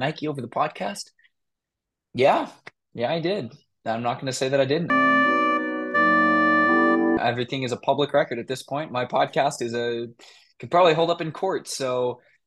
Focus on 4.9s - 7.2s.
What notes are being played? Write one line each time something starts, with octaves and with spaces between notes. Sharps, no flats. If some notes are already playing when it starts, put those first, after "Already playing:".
Already playing: C3 E3 A3 C4 D5
F#3 B3 D#4 F#4 B4
A2 F#3 A#3 D#4 D5
D3 G3 B3 E4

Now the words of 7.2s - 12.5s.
Everything is a public record at this point. My podcast is a could probably hold up in court, so